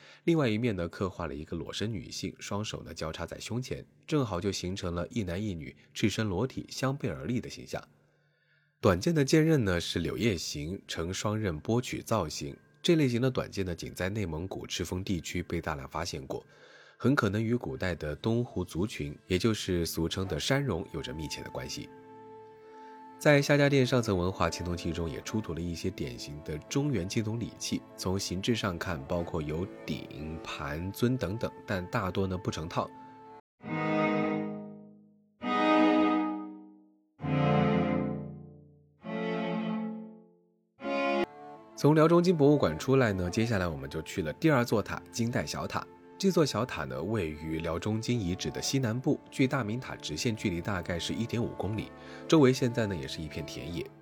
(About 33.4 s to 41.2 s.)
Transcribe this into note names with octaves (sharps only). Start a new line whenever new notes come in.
G#2 D#3 G#3 B3 D#4
G3 B3 D#4 G#4
F2 D3 F3 G#3 C4
F3 A3 C#4
G#3 C#4 F4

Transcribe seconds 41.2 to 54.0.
从辽中京博物馆出来呢，接下来我们就去了第二座塔——金代小塔。这座小塔呢，位于辽中京遗址的西南部，距大明塔直线距离大概是一点五公里。周围现在呢，也是一片田野。